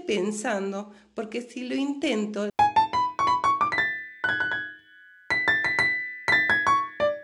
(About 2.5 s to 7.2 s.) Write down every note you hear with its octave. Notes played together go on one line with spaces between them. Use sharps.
G#5
A5
B5
C#6
B5
C#6
D6
B6
A6
F#6
G#6
F#6
G#6
B6
A6
B6
B6
B6
A6
G#6
C#6
D5